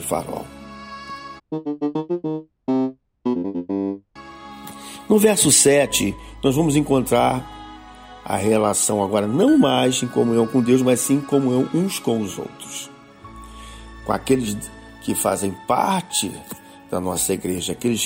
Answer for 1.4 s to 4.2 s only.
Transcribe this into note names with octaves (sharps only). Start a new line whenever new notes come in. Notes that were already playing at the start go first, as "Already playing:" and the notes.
D#3
D3
D3
D#3
F3
D#3
C3
B2
F2
G2
F2
G2